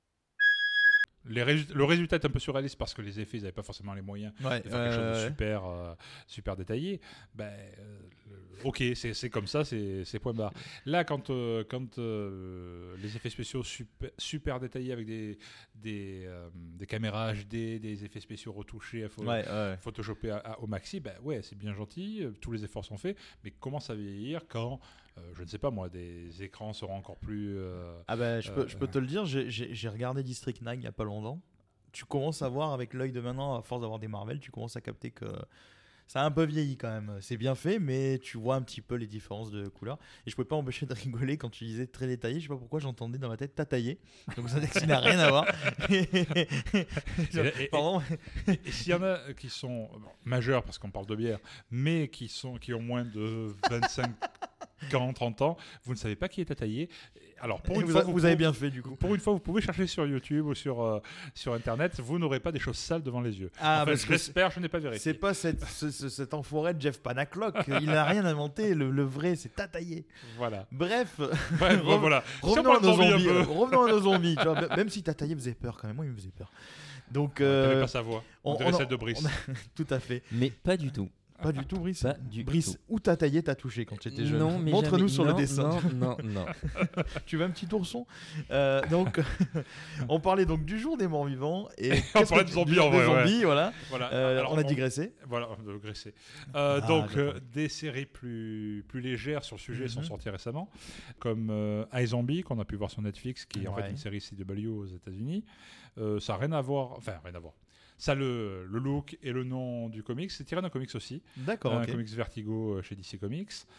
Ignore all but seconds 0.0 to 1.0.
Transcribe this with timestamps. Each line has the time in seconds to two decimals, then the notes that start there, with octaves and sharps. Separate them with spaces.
0.39 G#6